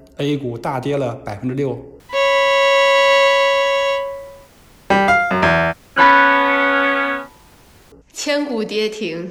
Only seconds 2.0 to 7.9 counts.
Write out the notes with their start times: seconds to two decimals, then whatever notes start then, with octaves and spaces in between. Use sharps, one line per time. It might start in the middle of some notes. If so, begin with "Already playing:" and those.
2.13 C#5 B5
4.90 G3
5.08 F5
5.31 F#2
5.43 E2
5.97 B3 C#4 A5 B5 F#6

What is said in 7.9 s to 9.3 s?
千股跌停。